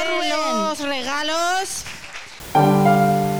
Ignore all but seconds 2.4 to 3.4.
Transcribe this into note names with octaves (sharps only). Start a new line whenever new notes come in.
D3 G3 D4 G5
F5